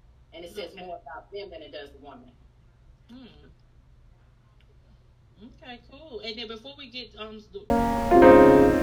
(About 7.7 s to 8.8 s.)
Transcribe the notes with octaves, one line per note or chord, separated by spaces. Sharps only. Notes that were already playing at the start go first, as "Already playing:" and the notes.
Already playing: A#3 C#4
C3 F4
C#3 C4 D#4